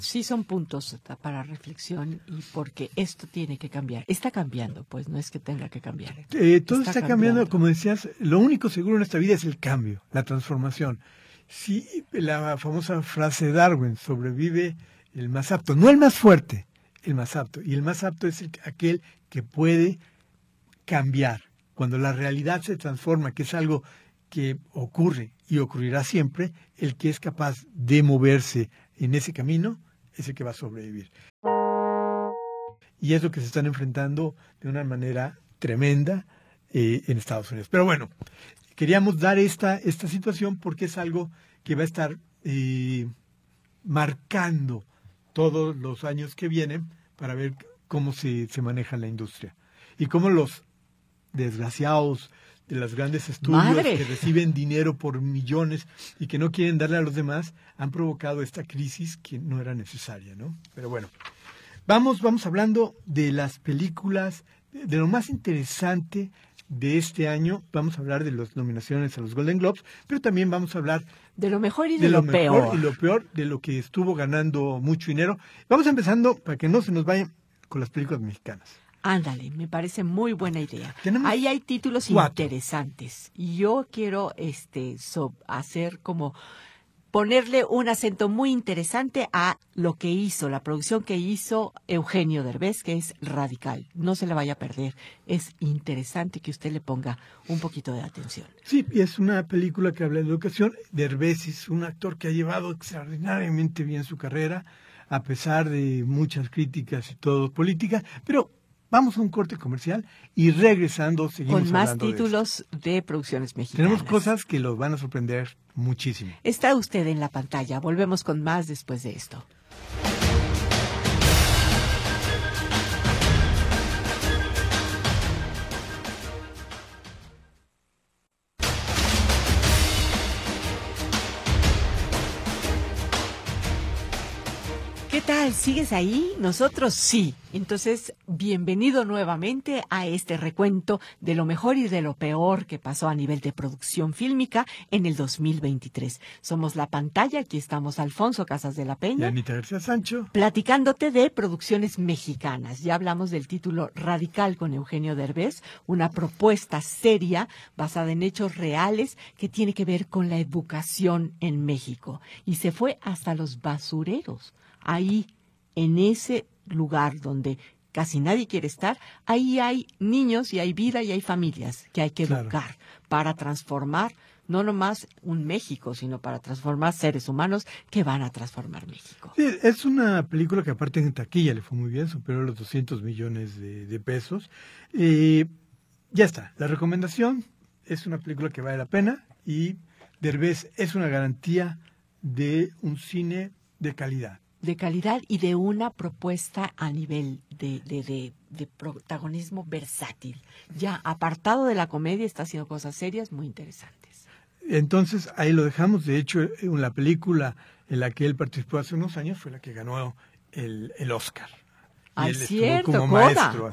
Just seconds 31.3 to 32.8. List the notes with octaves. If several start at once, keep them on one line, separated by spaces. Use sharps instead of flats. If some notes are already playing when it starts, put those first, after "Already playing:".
G#3 A#4 F#5 A#5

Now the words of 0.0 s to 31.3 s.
Sí son, puntos para reflexión y porque esto tiene que cambiar. Está cambiando, pues no es que tenga que cambiar. Eh, todo está, cambiando. como decías, lo único seguro en esta vida es el cambio, la transformación. Sí, la famosa frase de Darwin, sobrevive el más apto, no el más fuerte, el más apto. Y el más apto es aquel que puede cambiar. Cuando la realidad se transforma, que es algo que ocurre y ocurrirá siempre, el que es capaz de moverse en ese camino es el que va a sobrevivir.